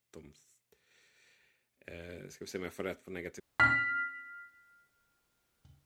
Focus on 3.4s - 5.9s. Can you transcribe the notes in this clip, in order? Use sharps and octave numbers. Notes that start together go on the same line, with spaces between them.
F6 B6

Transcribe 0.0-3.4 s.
om Eh, ska vi se om jag får rätt på